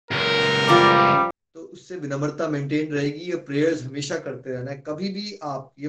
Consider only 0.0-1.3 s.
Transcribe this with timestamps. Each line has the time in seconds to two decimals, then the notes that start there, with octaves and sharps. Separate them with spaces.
0.11 C#2 F#2 A#4
0.68 F3 G3 D5 A#5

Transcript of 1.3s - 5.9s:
तो उससे विनम्रता मेंटेन रहेगी और प्रेयर्स हमेशा करते रहना है। कभी भी आप ये